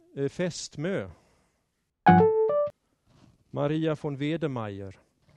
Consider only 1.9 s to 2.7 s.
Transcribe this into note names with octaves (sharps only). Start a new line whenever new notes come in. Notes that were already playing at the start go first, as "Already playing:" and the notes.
G2 F3 F#5 G#5
A4
D5